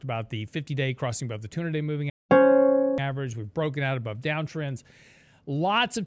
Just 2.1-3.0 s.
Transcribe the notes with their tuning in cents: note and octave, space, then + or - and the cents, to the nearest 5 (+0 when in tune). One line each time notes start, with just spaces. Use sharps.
C#4 +0 C5 +0